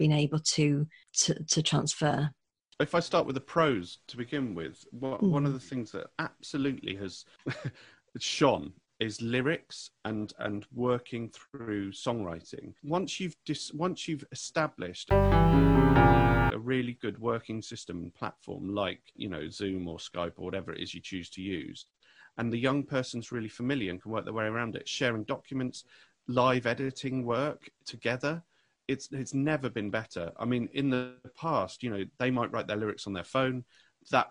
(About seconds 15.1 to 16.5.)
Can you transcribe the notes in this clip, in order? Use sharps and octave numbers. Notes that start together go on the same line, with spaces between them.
G1 G3
E3
G1 C#3
C3
G1 A#2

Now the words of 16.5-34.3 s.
a really good working system and platform like you know zoom or skype or whatever it is you choose to use and the young person's really familiar and can work their way around it sharing documents live editing work together it's it's never been better. I mean, in the past, you know, they might write their lyrics on their phone. That